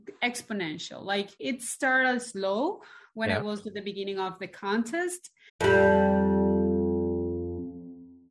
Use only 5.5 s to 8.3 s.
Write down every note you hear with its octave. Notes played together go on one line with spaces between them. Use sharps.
F2 G3